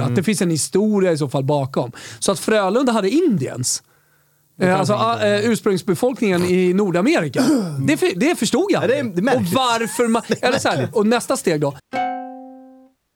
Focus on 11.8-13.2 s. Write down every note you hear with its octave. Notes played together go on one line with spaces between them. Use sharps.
C4 F#5